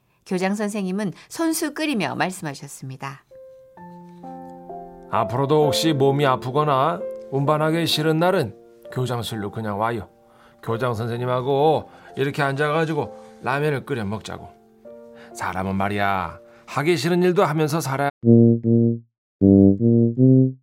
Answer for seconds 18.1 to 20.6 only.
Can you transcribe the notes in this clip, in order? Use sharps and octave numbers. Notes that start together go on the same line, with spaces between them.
A#2
A#2
G2
A#2
C3